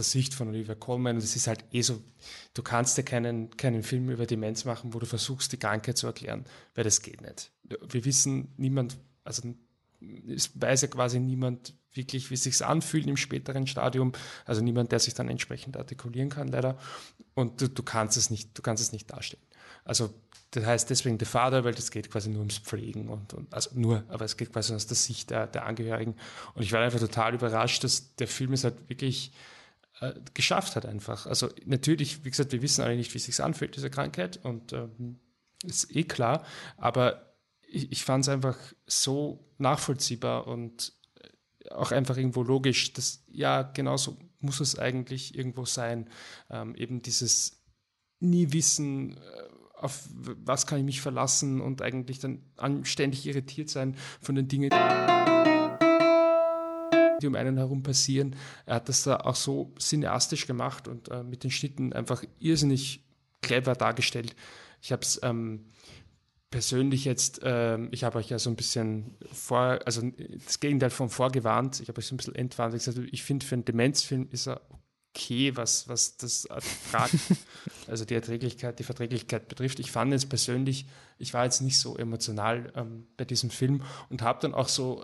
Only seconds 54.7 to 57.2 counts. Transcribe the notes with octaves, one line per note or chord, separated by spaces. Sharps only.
B2 F#3 A3 F4
F#4
F4
E4
D#4
E4
E4
E4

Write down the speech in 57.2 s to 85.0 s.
die um einen herum passieren. Er hat das da auch so cineastisch gemacht und äh, mit den Schnitten einfach irrsinnig clever dargestellt. Ich habe es ähm, persönlich jetzt, ähm, ich habe euch ja so ein bisschen vor, also das Gegenteil von vorgewarnt, ich habe euch so ein bisschen entwarnt. Ich, ich finde, für einen Demenzfilm ist er okay, was, was das Ertrag, also die Erträglichkeit, die Verträglichkeit betrifft. Ich fand es persönlich, ich war jetzt nicht so emotional ähm, bei diesem Film und habe dann auch so